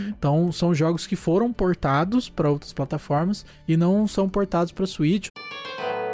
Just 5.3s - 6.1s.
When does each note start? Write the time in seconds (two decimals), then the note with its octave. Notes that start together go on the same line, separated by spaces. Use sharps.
5.36 D5
5.51 C#5
5.65 C5
5.78 A2 F#3 B3 B4